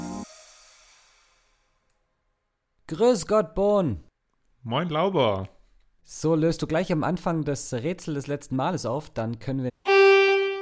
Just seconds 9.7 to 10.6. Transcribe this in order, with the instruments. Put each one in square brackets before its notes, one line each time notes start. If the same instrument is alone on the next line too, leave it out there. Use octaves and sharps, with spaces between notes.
[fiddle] G4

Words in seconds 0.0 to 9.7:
Grüß Gott, Bohn. Moin, Lauber. So, löst du gleich am Anfang das Rätsel des letzten Males auf, dann können wir